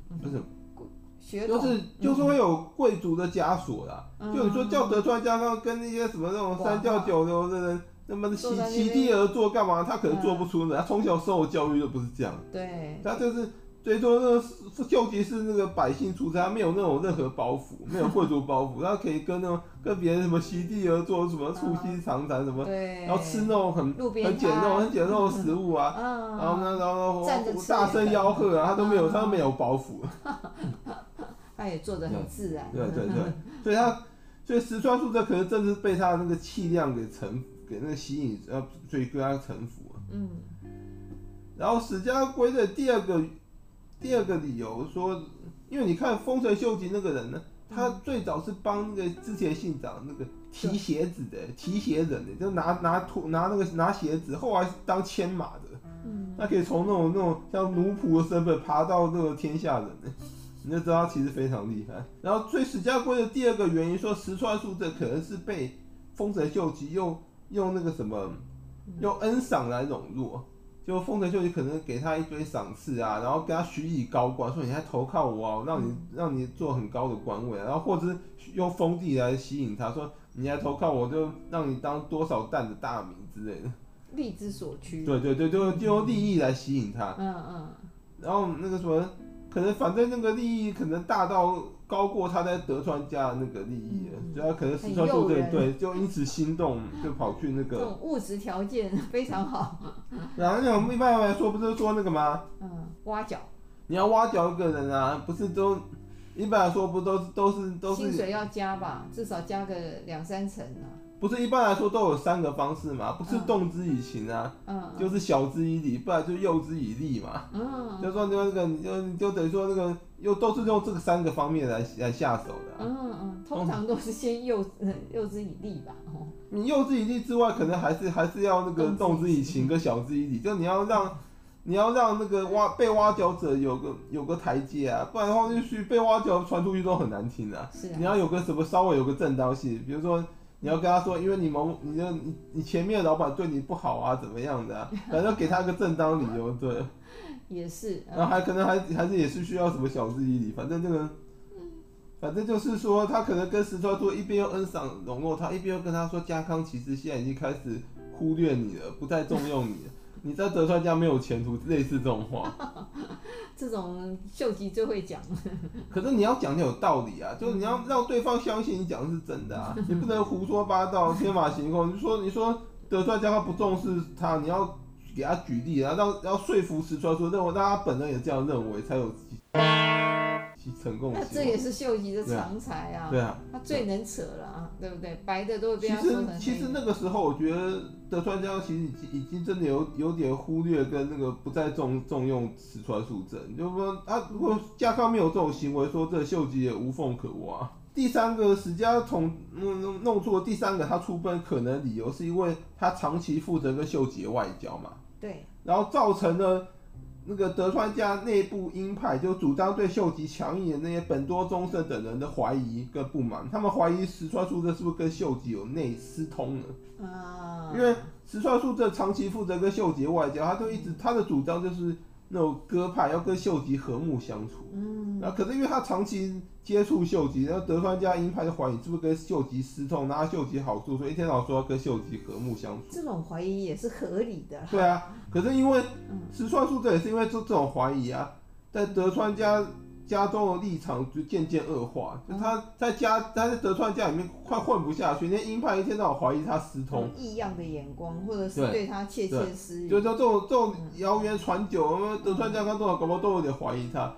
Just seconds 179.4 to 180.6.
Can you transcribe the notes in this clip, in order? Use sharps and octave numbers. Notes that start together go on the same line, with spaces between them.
D#3 A3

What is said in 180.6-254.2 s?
成功。那这也是秀吉的常才啊，对啊，他最能扯了啊，对不对？白的都会被他说成。其实其实那个时候，我觉得德川家其实已经已经真的有有点忽略跟那个不再重重用石川素正，就是说他如果家康没有这种行为，说这秀吉也无缝可挖。第三个史家从弄弄弄出了第三个他出奔可能理由，是因为他长期负责跟秀吉的外交嘛。对，然后造成了那个德川家内部鹰派就主张对秀吉强硬的那些本多忠胜等人的怀疑跟不满，他们怀疑石川树这是不是跟秀吉有内私通呢？啊，因为石川树这长期负责跟秀吉外交，他就一直他的主张就是。那种鸽派要跟秀吉和睦相处，嗯，然后可是因为他长期接触秀吉，然后德川家鹰派就怀疑是不是跟秀吉私通，拿秀吉好处，所以一天到晚说要跟秀吉和睦相处。这种怀疑也是合理的。对啊，可是因为石川树这也是因为这这种怀疑啊，在德川家。家中的立场就渐渐恶化，就他在家，他在德川家里面快混不下去，连鹰派一天到晚怀疑他私通，异样的眼光，或者是对他窃窃私语，就说这种这种谣言传久，嗯、德川家康多少搞不好都有点怀疑他。